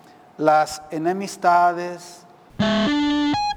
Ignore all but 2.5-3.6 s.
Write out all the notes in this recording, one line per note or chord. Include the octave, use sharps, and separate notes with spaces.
G#3 E5
D4
G#5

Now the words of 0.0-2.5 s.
las enemistades,